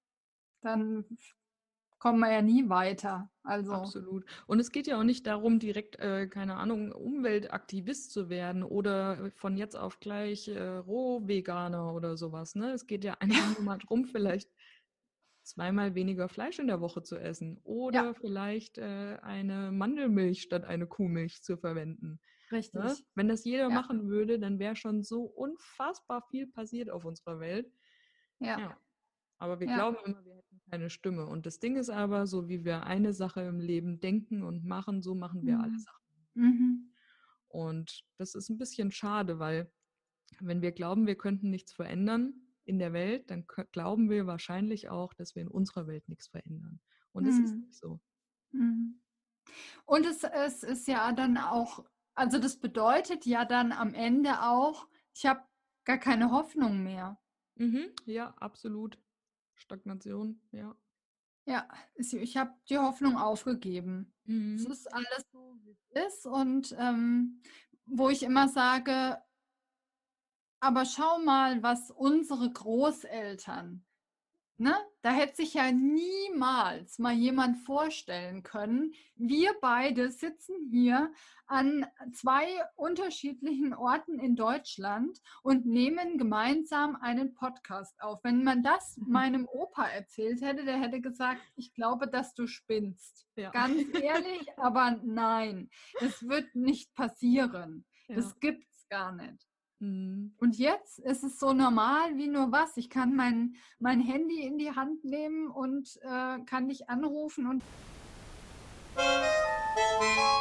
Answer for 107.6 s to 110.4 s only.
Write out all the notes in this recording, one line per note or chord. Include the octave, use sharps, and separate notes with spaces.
C#4 C5 F5
D#5 D#6
A5
A4 E5
A3 C6
C#5 G#5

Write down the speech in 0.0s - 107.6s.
dann kommen wir ja nie weiter. Also Absolut. Und es geht ja auch nicht darum, direkt, äh, keine Ahnung, Umweltaktivist zu werden oder von jetzt auf gleich äh, Rohveganer oder sowas. Ne? Es geht ja einfach nur mal darum, vielleicht zweimal weniger Fleisch in der Woche zu essen oder Ja. vielleicht äh, eine Mandelmilch statt eine Kuhmilch zu verwenden. richtig. Ne? Wenn das jeder Ja. machen würde, dann wäre schon so unfassbar viel passiert auf unserer Welt. Ja. Ja. Aber wir Ja. glauben immer, wir hätten keine Stimme. Und das Ding ist aber, so wie wir eine Sache im Leben denken und machen, so machen wir alle Mhm. Sachen. Mhm. Und das ist ein bisschen schade, weil wenn wir glauben, wir könnten nichts verändern in der Welt, dann glauben wir wahrscheinlich auch, dass wir in unserer Welt nichts verändern. Und ist Mhm. nicht so. Mhm. Und es, es ist ja dann auch, also das bedeutet ja dann am Ende auch, ich habe gar keine Hoffnung mehr. Mhm. Ja, absolut. Stagnation, ja. Ja, ich, habe die Hoffnung aufgegeben. Es Mhm. ist alles so, wie es ist. Und ähm, wo ich immer sage, aber schau mal, was unsere Großeltern, ne? Da hätte sich ja niemals mal jemand vorstellen können. Wir beide sitzen hier an zwei unterschiedlichen Orten in Deutschland und nehmen gemeinsam einen Podcast auf. Wenn man das meinem Opa erzählt hätte, der hätte gesagt, ich glaube, dass du spinnst. Ja. Ganz ehrlich, aber nein, es wird nicht passieren. Ja. Das gibt's gar nicht. Mhm. Und jetzt ist es so normal wie nur was. Ich kann mein, mein Handy in die Hand nehmen und äh, kann dich anrufen und